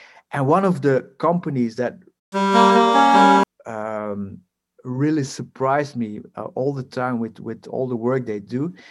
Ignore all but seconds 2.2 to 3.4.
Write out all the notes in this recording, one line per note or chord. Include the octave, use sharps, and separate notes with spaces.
G3
A#3
A#3
C#4
G3